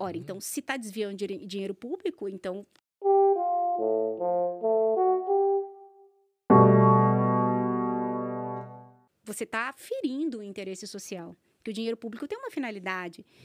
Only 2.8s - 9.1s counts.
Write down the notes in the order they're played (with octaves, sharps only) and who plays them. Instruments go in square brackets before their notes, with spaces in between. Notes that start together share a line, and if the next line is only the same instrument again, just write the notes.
[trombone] G4
F4
A2
F3
A3
F#4
G4
[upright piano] B2 G3 A3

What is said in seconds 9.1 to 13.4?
você está ferindo o interesse social que o dinheiro público tem uma finalidade.